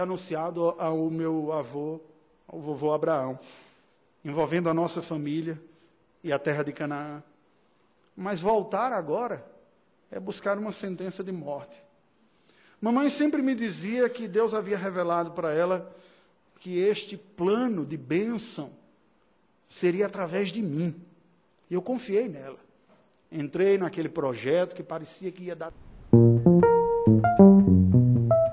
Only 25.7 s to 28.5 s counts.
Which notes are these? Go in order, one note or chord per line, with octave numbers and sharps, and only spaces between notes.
A#2
F3
A#4
A2
F5
G3
F#2
B2
A#2
E5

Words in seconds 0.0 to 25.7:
anunciado ao meu avô, ao vovô Abraão, envolvendo a nossa família e a terra de Canaã. Mas voltar agora é buscar uma sentença de morte. Mamãe sempre me dizia que Deus havia revelado para ela que este plano de bênção seria através de mim. E eu confiei nela. Entrei naquele projeto que parecia que ia dar